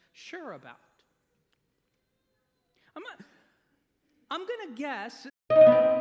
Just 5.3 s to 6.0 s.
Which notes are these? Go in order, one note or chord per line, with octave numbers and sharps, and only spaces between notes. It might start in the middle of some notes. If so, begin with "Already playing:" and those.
D#5
D#4
D#5
B3
C4